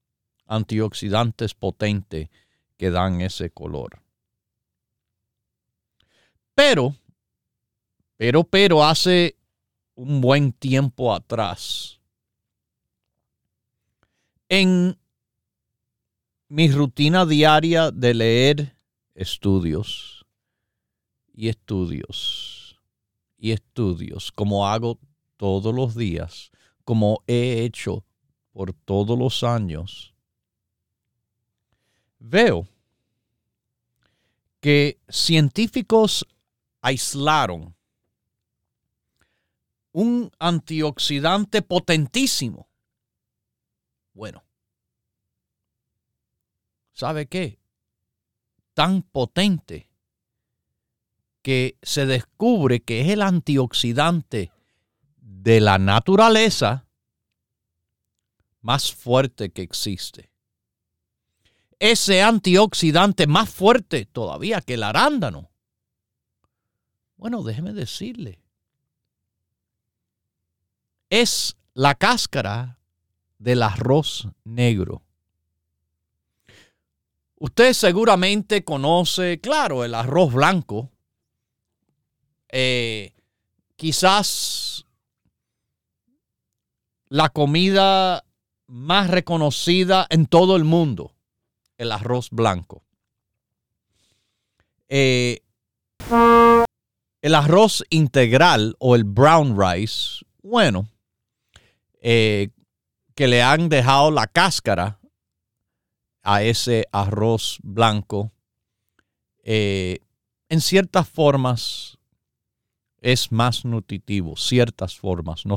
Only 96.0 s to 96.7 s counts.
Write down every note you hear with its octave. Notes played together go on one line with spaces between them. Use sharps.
A#3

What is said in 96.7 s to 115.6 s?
el arroz integral o el brown rice, bueno, eh, que le han dejado la cáscara a ese arroz blanco, eh, en ciertas formas es más nutritivo, ciertas formas, no